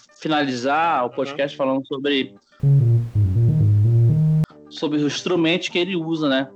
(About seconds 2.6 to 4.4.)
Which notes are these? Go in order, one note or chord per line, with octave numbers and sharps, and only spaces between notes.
C#3
A#2
G#2
F#2
A#2
D#3
G#2
A#2
D#3